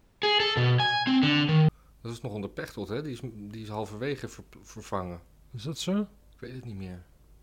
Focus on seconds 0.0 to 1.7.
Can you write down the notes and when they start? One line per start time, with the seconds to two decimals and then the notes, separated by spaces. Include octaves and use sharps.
0.23 G#4
0.40 A4
0.57 B2
0.80 G#5
1.07 C4
1.23 D3
1.49 D#3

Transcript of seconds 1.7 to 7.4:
Dat is nog onder Pechtold, hè? Die is, die is halverwege ver- vervangen. Is dat zo? Ik weet het niet meer.